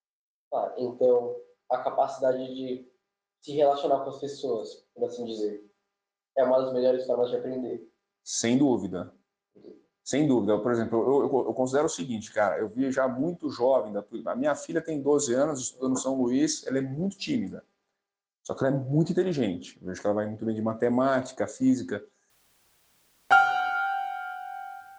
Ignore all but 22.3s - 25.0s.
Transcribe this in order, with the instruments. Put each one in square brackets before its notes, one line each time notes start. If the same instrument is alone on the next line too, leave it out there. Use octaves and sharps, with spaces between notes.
[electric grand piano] F#5 G5 F6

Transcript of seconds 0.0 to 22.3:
Ah, então, a capacidade de se relacionar com as pessoas, por assim dizer, é uma das melhores formas de aprender. Sem dúvida. Sem dúvida. Por exemplo, eu, eu, eu, considero o seguinte, cara, eu vi já muito jovem, da, a minha filha tem 12 anos, estudando no São Luís, ela é muito tímida, só que ela é muito inteligente. Eu vejo que ela vai muito bem de matemática, física.